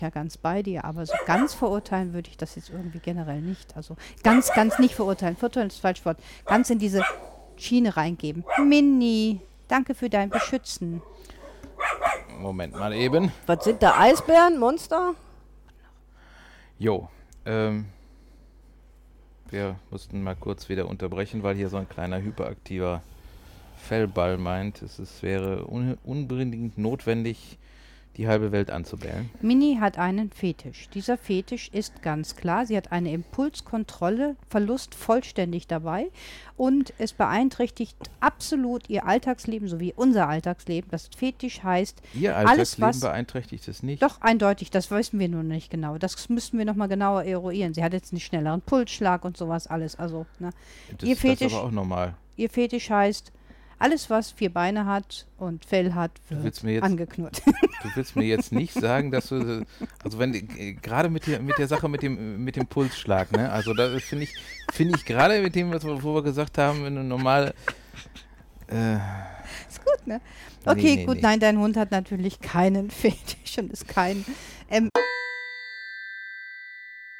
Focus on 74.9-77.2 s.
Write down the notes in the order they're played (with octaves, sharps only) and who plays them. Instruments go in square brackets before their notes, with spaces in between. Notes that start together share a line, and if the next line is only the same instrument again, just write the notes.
[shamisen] B4 [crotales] G6 A6 B6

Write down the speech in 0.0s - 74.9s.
ja ganz bei dir, aber so ganz verurteilen würde ich das jetzt irgendwie generell nicht. Also ganz, ganz nicht verurteilen. Verurteilen ist das falsche Wort. Ganz in diese Schiene reingeben. Mini, danke für dein Beschützen. Moment mal eben. Was sind da Eisbären, Monster? Jo, ähm, wir mussten mal kurz wieder unterbrechen, weil hier so ein kleiner hyperaktiver Fellball meint, es ist, wäre un unbedingt notwendig, die halbe Welt anzubellen. Mini hat einen Fetisch. Dieser Fetisch ist ganz klar. Sie hat eine Impulskontrolle, Verlust vollständig dabei und es beeinträchtigt absolut ihr Alltagsleben sowie unser Alltagsleben. Das Fetisch heißt, Ihr Alles, was- beeinträchtigt es nicht. doch eindeutig, das wissen wir nur nicht genau. Das müssten wir nochmal genauer eruieren. Sie hat jetzt einen schnelleren Pulsschlag und sowas alles. Also, ne? das, ihr das Fetisch- ist aber auch normal. Ihr Fetisch heißt, alles was vier Beine hat und Fell hat, wird jetzt- angeknurrt. Du willst mir jetzt nicht sagen, dass du, also wenn, äh, gerade mit der, mit der Sache mit dem, mit dem Pulsschlag, ne, also da finde ich, finde ich gerade mit dem, was wir, wo wir gesagt haben, wenn du normal, äh, ist gut, ne? Okay, nee, gut, nee. nein, dein Hund hat natürlich keinen Fetisch und ist kein M,